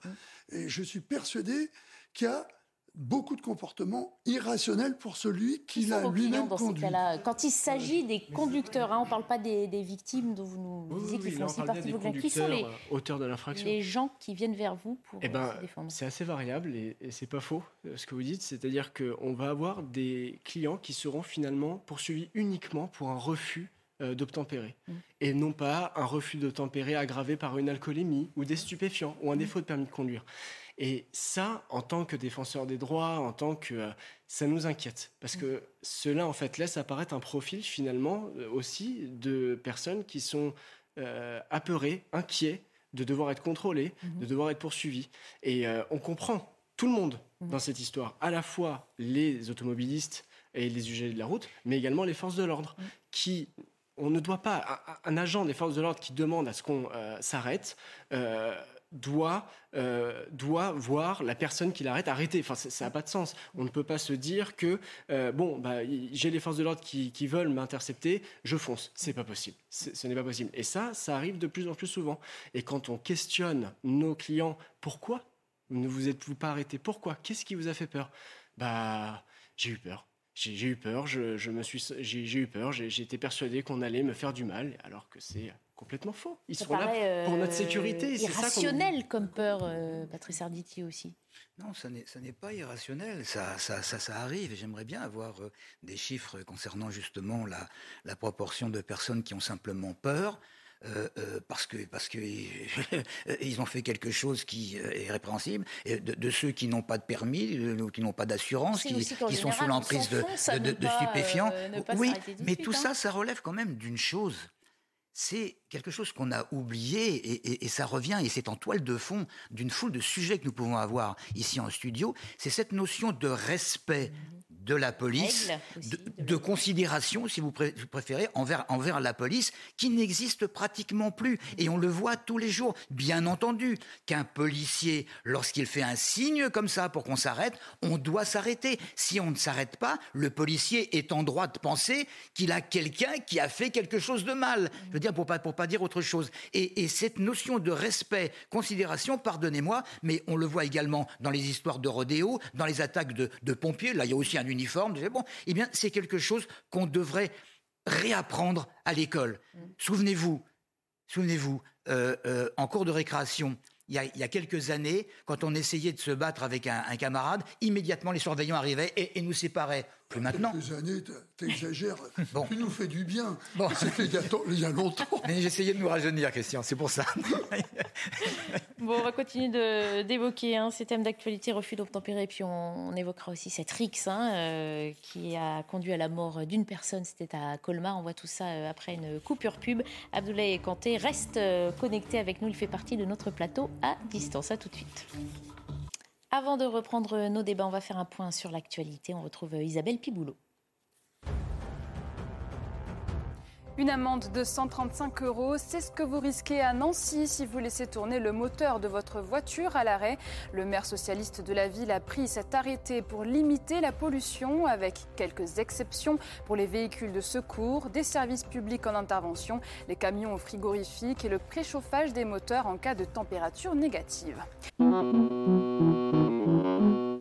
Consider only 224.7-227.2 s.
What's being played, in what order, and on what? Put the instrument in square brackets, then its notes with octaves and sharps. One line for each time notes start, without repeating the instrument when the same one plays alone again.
[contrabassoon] E3 [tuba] B3
[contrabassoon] F#3
B2
[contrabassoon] B2 [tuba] A#3
[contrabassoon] B2
[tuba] F#3
E3
[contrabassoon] B2 [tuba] D#3
[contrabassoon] A#2
G#2
[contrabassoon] F#2 [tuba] E3
[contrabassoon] F#2
[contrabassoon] B2 [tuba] G#3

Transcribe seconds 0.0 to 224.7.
Mhm. Et je suis persuadé qu'il y a beaucoup de comportements irrationnels pour celui qui l'a lui-même conduit. Quand il s'agit des conducteurs, hein, on ne parle pas des, victimes dont vous nous disiez qu'ils font aussi partie de vos Qui sont les auteurs de l'infraction Les gens qui viennent vers vous pour eh ben, se défendre. C'est assez variable et, et c'est pas faux euh, ce que vous dites. C'est-à-dire qu'on va avoir des clients qui seront finalement poursuivis uniquement pour un refus euh, d'obtempérer. Mm. Et non pas un refus d'obtempérer aggravé par une alcoolémie ou des stupéfiants ou un mm. défaut de permis de conduire. Et ça, en tant que défenseur des droits, en tant que... Euh, ça nous inquiète, parce que cela, en fait, laisse apparaître un profil, finalement, euh, aussi, de personnes qui sont euh, apeurées, inquiets de devoir être contrôlés, mhm. de devoir être poursuivis. Et on comprend tout le monde mhm. dans cette histoire, à la fois les automobilistes et les usagers de la route, mais également les forces de l'ordre, qui on ne doit pas, un, agent des forces de l'ordre qui demande à ce qu'on s'arrête, doit, euh, doit voir la personne qui l'arrête arrêter. Enfin, ça n'a pas de sens. On ne peut pas se dire que, euh, bon, bah, j'ai les forces de l'ordre qui, veulent m'intercepter, je fonce. C'est pas possible. Ce n'est pas possible. Et ça, ça arrive de plus en plus souvent. Et quand on questionne nos clients, pourquoi? Ne vous êtes-vous pas arrêté? Pourquoi? Qu'est-ce qui vous a fait peur? Bah, j'ai eu peur. J'ai eu peur, je, me suis, j'ai eu peur, été persuadé qu'on allait me faire du mal, alors que c'est complètement faux. Ils sont là pour notre sécurité. C'est irrationnel comme peur, euh, Patrice Arditi aussi. Non, ça n'est pas irrationnel. Ça, ça, ça, ça arrive. J'aimerais bien avoir euh, des chiffres concernant justement la, la, proportion de personnes qui ont simplement peur. Euh, parce que parce que ils ont fait quelque chose qui est répréhensible, et de, ceux qui n'ont pas de permis, ou qui n'ont pas d'assurance, qui, qui sont sous l'emprise de, de, de, stupéfiants. oui, mais tout ça, hein. ça relève quand même d'une chose c'est quelque chose qu'on a oublié et, ça revient et c'est en toile de fond d'une foule de sujets que nous pouvons avoir ici en studio. C'est cette notion de respect de la police, de, considération, si vous préférez, envers, envers la police, qui n'existe pratiquement plus. Et on le voit tous les jours. Bien entendu qu'un policier, lorsqu'il fait un signe comme ça pour qu'on s'arrête, on doit s'arrêter. Si on ne s'arrête pas, le policier est en droit de penser qu'il a quelqu'un qui a fait quelque chose de mal. Je veux dire, pour pas, pour pas dire autre chose. Et, cette notion de respect, considération, pardonnez-moi, mais on le voit également dans les histoires de rodéo, dans les attaques de, de pompiers. Là, il y a aussi un uniforme. Bon, eh bien, c'est quelque chose qu'on devrait réapprendre à l'école. Mm. Souvenez-vous, souvenez-vous, euh, euh, en cours de récréation, il y, a, quelques années, quand on essayait de se battre avec un, camarade, immédiatement les surveillants arrivaient et, nous séparaient. Plus maintenant. Quelques années, t'exagères. bon. Tu nous fais du bien. Bon. C'était il, y a longtemps. Mais j'essayais de nous rajeunir, Christian, c'est pour ça. bon, on va continuer d'évoquer hein, ces thèmes d'actualité, refus d'obtempérer, puis on, évoquera aussi cette RIX hein, euh, qui a conduit à la mort d'une personne. C'était à Colmar. On voit tout ça euh, après une coupure pub. Abdoulaye Kanté reste euh, connecté avec nous. Il fait partie de notre plateau à distance. À tout de suite. Avant de reprendre nos débats, on va faire un point sur l'actualité. On retrouve Isabelle Piboulot. Une amende de 135 euros, c'est ce que vous risquez à Nancy si vous laissez tourner le moteur de votre voiture à l'arrêt. Le maire socialiste de la ville a pris cet arrêté pour limiter la pollution, avec quelques exceptions pour les véhicules de secours, des services publics en intervention, les camions frigorifiques et le préchauffage des moteurs en cas de température négative.